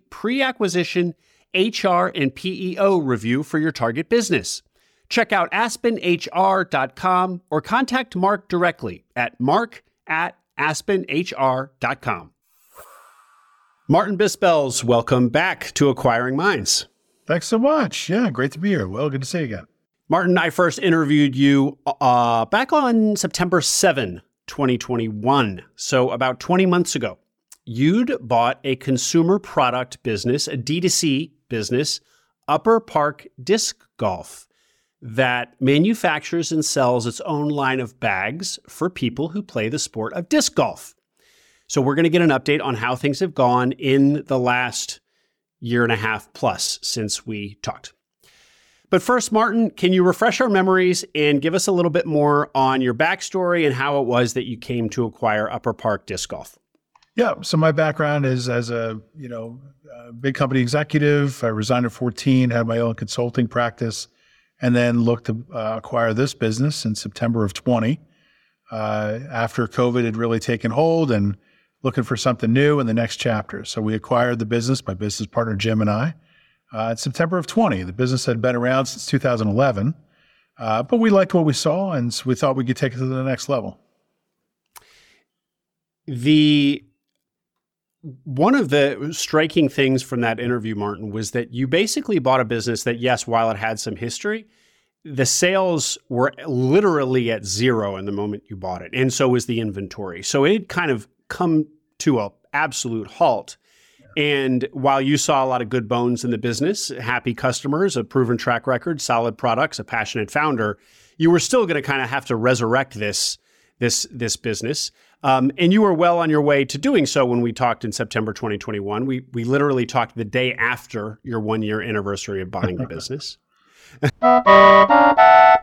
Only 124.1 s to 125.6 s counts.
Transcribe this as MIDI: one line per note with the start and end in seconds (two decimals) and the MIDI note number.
124.23 124.38 59
124.23 124.38 76
124.47 124.83 55
124.47 124.83 75
124.47 124.83 83
124.47 124.83 85
124.90 125.11 61
124.90 125.11 62
124.90 125.11 77
124.90 125.11 82
125.18 125.55 76
125.18 125.55 78
125.18 125.55 81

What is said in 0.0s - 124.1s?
pre acquisition HR and PEO review for your target business. Check out aspenhr.com or contact Mark directly at mark at aspenhr.com. Martin Bispels, welcome back to Acquiring Minds. Thanks so much. Yeah, great to be here. Well, good to see you again. Martin, I first interviewed you uh, back on September 7, 2021. So about 20 months ago. You'd bought a consumer product business, a D2C business, Upper Park Disc Golf, that manufactures and sells its own line of bags for people who play the sport of disc golf. So we're going to get an update on how things have gone in the last year and a half plus since we talked. But first, Martin, can you refresh our memories and give us a little bit more on your backstory and how it was that you came to acquire Upper Park Disc Golf? Yeah. So my background is as a you know a big company executive. I resigned at 14, had my own consulting practice, and then looked to uh, acquire this business in September of 20. Uh, after COVID had really taken hold and looking for something new in the next chapter. So we acquired the business, my business partner Jim and I, uh, in September of 20. The business had been around since 2011, uh, but we liked what we saw, and so we thought we could take it to the next level. The one of the striking things from that interview, Martin, was that you basically bought a business that, yes, while it had some history, the sales were literally at zero in the moment you bought it, and so was the inventory. So it kind of come to a absolute halt. And while you saw a lot of good bones in the business, happy customers, a proven track record, solid products, a passionate founder, you were still going to kind of have to resurrect this this this business. Um, and you were well on your way to doing so when we talked in September 2021. We we literally talked the day after your one year anniversary of buying the business.